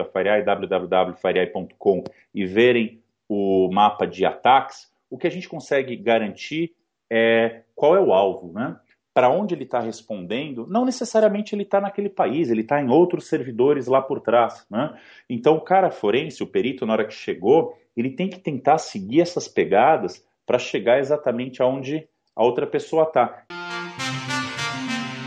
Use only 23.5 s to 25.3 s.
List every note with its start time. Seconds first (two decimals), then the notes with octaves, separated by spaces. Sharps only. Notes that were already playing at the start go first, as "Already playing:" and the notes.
Already playing: F3
23.69 A#3
23.98 C3 C4
24.14 C3
24.28 C3 D4
24.44 A#2
24.58 D3 A#3
24.74 C3
24.88 A#2 C4
25.03 C3